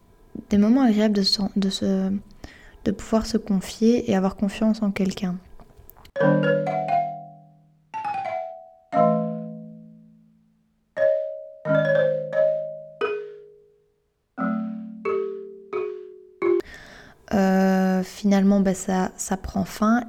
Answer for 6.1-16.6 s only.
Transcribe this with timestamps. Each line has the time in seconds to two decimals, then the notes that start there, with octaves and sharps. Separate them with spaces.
6.16 C#5
6.20 D#3 G3 B3 D4 A#4 C5
6.43 B4 C#5
6.67 E5 F#5
6.88 F5 G5
7.94 A5
8.05 G#5
8.14 G5
8.25 E5 F#5
8.92 E3 A3 C#4 D#5 F5
10.97 C#5 D#5
11.65 D#3 G#3 C#4 D#5
11.75 D5
11.85 C#5
11.95 C5 D5
12.33 C#5 D#5
13.01 G#4 A#4
14.38 F#3 A3 C4
15.05 G4 A4
15.73 F#4 G#4
16.42 F4 G4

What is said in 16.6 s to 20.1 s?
Euh, finalement, bah, ça, ça prend fin.